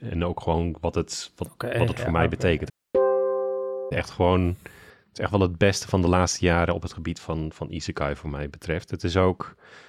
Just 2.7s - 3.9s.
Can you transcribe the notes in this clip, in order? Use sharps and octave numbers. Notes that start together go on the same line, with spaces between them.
G4 C5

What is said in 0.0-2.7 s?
En ook gewoon wat het, wat, wat het voor ja, mij betekent.